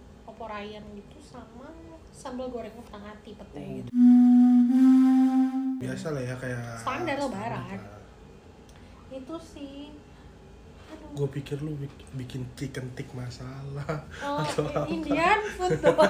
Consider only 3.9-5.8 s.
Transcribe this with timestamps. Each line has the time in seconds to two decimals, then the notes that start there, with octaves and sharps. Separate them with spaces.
3.93 B3
4.67 C4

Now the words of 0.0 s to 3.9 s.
opor ayam gitu sama sambal goreng utang ati pete Oh, gitu.